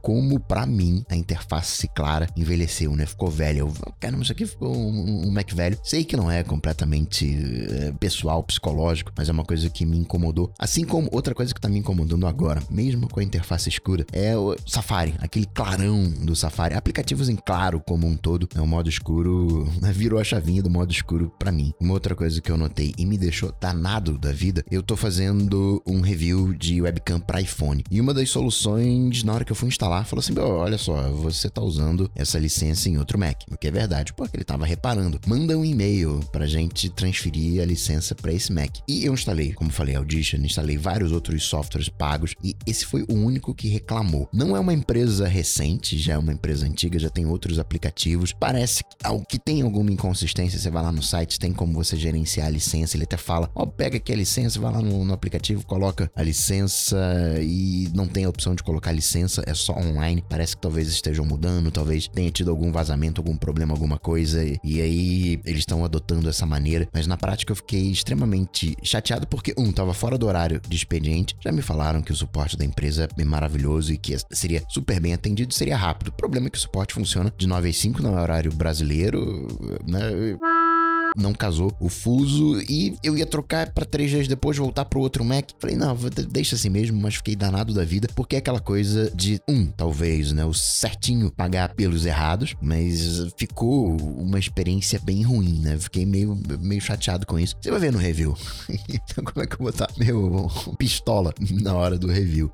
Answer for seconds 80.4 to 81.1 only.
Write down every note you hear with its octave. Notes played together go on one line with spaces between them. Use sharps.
E4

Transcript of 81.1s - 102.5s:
Não casou o fuso e eu ia trocar para três dias depois voltar pro outro Mac. Falei, não, deixa assim mesmo, mas fiquei danado da vida, porque é aquela coisa de, um, talvez, né, o certinho pagar pelos errados, mas ficou uma experiência bem ruim, né? Fiquei meio, meio chateado com isso. Você vai ver no review. então, como é que eu vou botar meu pistola na hora do review?